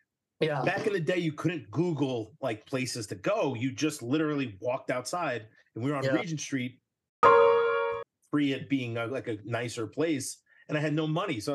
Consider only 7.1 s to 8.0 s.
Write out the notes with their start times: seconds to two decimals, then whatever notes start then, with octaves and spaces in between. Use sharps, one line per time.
7.23 A#4 C#5 C6 D#6